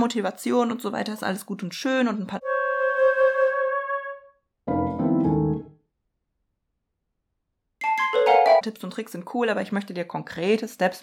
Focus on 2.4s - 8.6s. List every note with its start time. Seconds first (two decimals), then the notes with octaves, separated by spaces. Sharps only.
2.42 C5 C#5
4.67 F1 F#2 D#4 B4 F5 B5
4.98 D#3 F3 G3 B3 C4 E4
5.24 D#1 G#2 D#3 A3 C#4 G#5
7.81 A5 C7
7.98 C6 G#6 C7
8.13 A4 B4 C#5
8.26 A#4 C#5 F5 F#5 G#5 A#5
8.46 E5 G5 B5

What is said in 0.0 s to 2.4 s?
Motivation und so weiter ist alles gut und schön und ein paar